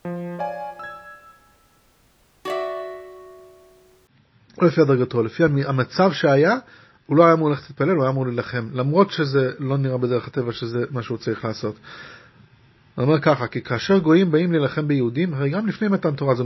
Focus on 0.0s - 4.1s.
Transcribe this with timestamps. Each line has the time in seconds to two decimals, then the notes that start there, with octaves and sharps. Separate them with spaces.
0.05 F3
0.39 C#5 D5 F5 G#5
0.79 E6 G#6
2.45 F#4 D5 E5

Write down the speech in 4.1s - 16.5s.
לא לפי הדרגתו, לפי המצב שהיה, הוא לא היה אמור ללכת להתפלל, הוא היה אמור להילחם, למרות שזה לא נראה בדרך הטבע שזה מה שהוא צריך לעשות. הוא אומר ככה, כי כאשר גויים באים להילחם ביהודים, הרי גם לפני מתן תורה זו